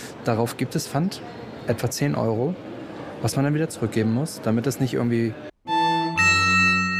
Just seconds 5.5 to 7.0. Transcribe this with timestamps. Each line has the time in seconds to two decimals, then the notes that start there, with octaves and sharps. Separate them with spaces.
5.68 E3 A5
6.18 F#2 E6 A#6 E7